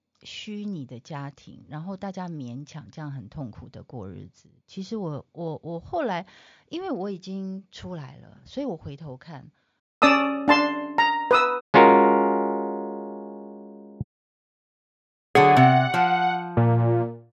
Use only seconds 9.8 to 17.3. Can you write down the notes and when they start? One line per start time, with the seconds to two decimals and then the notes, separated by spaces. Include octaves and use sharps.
10.02 C#4 D5 A5 D#6 E6
10.48 D4 A5 C6
10.98 A#5
11.31 B4 D#6 E6
11.74 G#3 C#4 F4 F#4 A#4
15.35 D3 F#3 G#4 F#5
15.57 C3 F#5
15.94 F3
16.57 A#2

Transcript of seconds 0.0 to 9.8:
虚拟的家庭，然后大家勉强这样很痛苦的过日子，其实我我我后来，因为我已经出来了，所以我回头看。